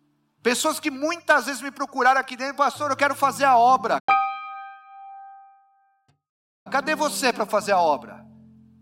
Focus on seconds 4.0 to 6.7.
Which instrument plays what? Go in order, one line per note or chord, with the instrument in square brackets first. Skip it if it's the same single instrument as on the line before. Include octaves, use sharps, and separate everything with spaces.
[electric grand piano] G5 D#6 D7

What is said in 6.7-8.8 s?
Cadê você para fazer a obra?